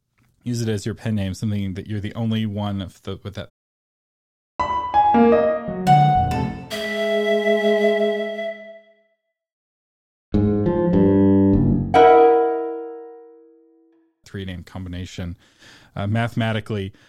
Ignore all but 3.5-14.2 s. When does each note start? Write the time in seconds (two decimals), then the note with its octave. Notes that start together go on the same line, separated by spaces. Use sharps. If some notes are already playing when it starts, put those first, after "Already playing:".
4.60 B5
4.94 G#5
5.14 A#3
5.32 D#5
5.68 F#3
5.87 D3 G#3 F#5
6.15 A#1 F2
6.31 F2 A2 C3 A4
6.71 G#3 E5
10.34 G#2
10.66 F3
10.93 G2
11.53 F#1
11.94 E4 A#4 D#5 E5 F#5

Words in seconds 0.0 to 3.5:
Use it as your pen name, something that you're the only one the, with that